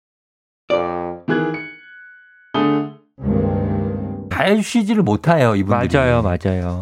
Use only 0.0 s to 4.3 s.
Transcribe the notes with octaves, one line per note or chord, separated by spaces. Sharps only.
F2 D5
D#3 E3 G#4 F#6 G#6
C#7
D3 A3 G#4 A4 D#6 G7
C#2 G2 D#3 G#3 A#3 C4